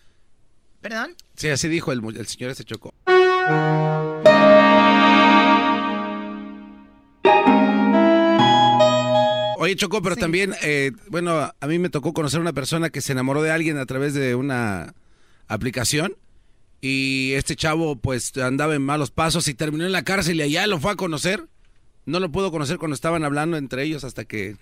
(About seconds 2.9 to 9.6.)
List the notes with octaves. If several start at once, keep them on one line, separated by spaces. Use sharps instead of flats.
F#4
D#3
G#3 A#3 C#4 D#4 D#5
G4 D#5 G#5 A#5
G#3 C4 C#4 A#4
E4
B2 G#5 B5
D#5
G#5